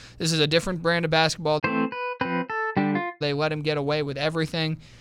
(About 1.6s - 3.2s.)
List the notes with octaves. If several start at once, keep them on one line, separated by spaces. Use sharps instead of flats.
E3 A3 C4 C5
B4
F3 C4 B4
A4
D3 G3 D4 G4
F4